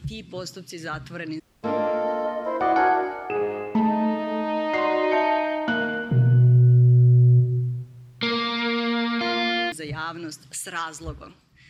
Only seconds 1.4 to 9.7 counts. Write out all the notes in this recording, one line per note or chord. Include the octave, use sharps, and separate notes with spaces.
A#3 C4 D4 F4 A4 D#5
E4 C5
E4 F#4 D5 D#5 F#5
D4 A#4 F#5 G#5
G#2 G#4 E7
A3 D#4 A5
F#4 D5 C6 C7
E5 A5 G6 C#7
D#3 A#3 F#6
B2
A#3
F4